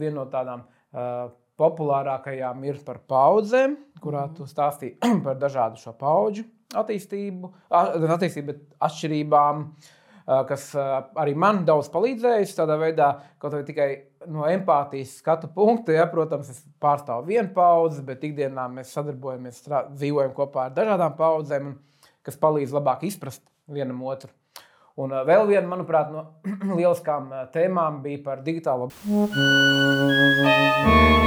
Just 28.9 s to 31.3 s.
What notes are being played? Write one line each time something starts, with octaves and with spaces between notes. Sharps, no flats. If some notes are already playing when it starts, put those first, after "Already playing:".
G#3
C#3 F#6
G#6
D#5 A5
D#2 A3 C#6